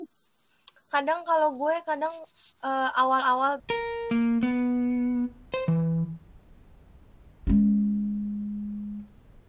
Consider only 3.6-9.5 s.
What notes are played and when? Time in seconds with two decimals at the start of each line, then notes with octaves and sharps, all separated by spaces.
3.70 A#4
4.11 A#3
4.43 B3
5.54 C5
5.68 E3
7.47 G#3 C#4